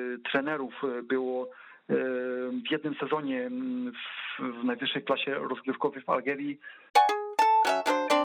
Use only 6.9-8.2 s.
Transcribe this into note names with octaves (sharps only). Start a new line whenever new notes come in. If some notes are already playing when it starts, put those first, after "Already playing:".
D5 F#5 G#5 C#6
G#4
A4 A5
F#3 C#4 E5
F#3 D4 A4 C5
C4 D4 D5 C6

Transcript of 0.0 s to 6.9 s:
trenerów było w jednym sezonie w najwyższej klasie rozgrywkowej w Algierii.